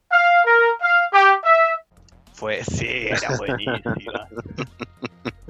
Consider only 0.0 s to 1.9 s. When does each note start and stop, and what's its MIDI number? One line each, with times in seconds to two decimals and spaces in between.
0.11 0.40 77
0.45 0.70 70
0.81 1.03 77
1.13 1.32 67
1.43 1.71 76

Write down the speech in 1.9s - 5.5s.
fue, sí, era buenísima.